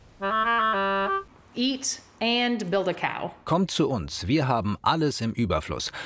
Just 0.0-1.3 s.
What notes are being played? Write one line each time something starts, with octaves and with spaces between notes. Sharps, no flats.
G3
A3
A#3
A3
G3
G4